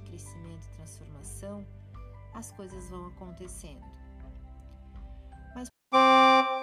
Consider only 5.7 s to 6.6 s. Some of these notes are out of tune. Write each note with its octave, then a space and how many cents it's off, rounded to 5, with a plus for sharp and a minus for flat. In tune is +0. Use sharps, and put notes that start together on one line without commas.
C4 +10 D6 +0